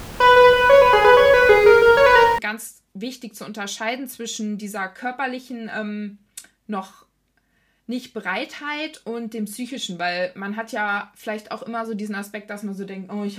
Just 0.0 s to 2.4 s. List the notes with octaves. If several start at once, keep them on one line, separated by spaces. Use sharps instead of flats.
B4
B4
B4
C#5
B4
G#4
B4
C#5
B4
G#4
A#4
A#4
C#5
B4
A#4